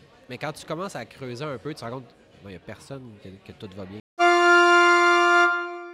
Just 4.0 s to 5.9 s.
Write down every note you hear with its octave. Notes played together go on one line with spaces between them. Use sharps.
F4 F5 D6 F6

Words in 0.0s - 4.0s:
Mais quand tu commences à creuser un peu, tu te rends compte il n'y a personne que, que tout va bien.